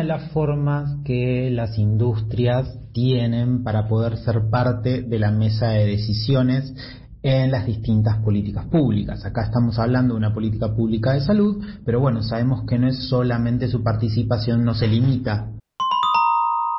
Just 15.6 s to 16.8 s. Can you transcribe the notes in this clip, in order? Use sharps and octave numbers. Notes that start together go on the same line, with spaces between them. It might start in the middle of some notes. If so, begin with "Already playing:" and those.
C6
B5
D#6
A#5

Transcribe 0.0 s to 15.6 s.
de las formas que las industrias tienen para poder ser parte de la mesa de decisiones en las distintas políticas públicas. Acá estamos hablando de una política pública de salud, pero bueno, sabemos que no es solamente su participación, no se limita